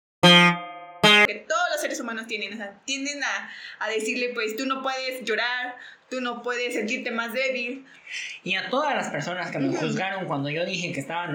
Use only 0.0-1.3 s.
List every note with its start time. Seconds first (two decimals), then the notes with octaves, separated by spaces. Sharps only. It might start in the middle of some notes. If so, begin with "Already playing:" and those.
0.23 F3
1.03 G#3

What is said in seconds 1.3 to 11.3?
que todos los seres humanos tienen. O sea, tienden a, a decirle pues tú no puedes llorar, tú no puedes sentirte más débil. Y a todas las personas que me juzgaron cuando yo dije que estaban